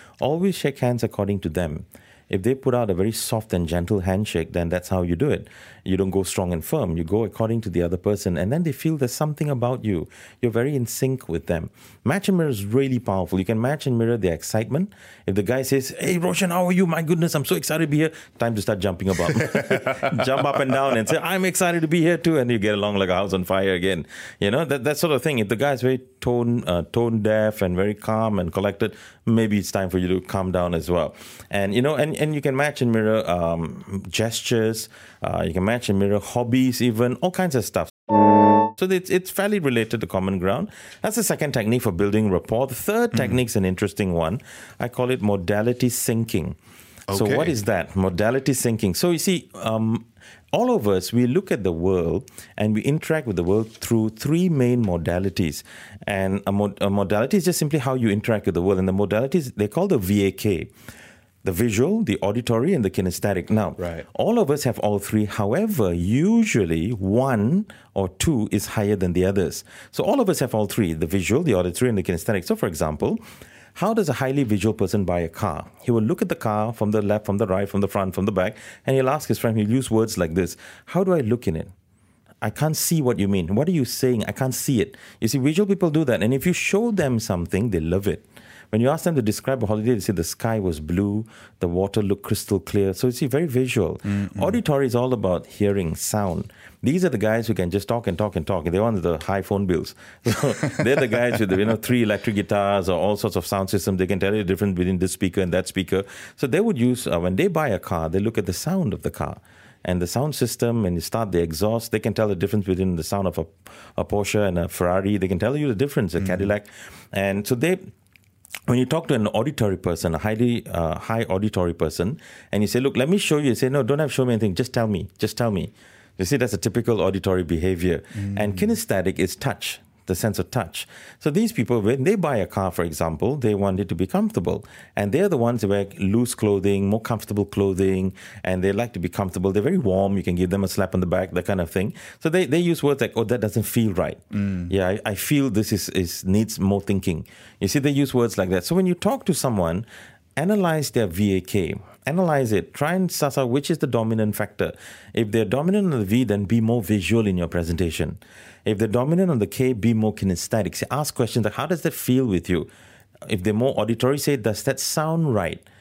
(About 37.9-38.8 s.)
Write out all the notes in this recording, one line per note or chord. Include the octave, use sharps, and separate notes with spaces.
G#2 A3 C#5 A5